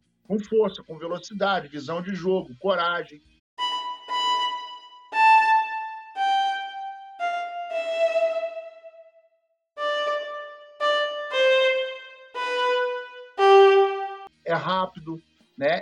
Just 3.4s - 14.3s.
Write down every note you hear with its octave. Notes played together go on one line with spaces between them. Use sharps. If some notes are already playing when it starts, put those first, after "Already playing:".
B5
B5
A5
G5
F5
E5
D5
D5
C5
B4
G4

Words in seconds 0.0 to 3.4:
com força, com velocidade, visão de jogo, coragem,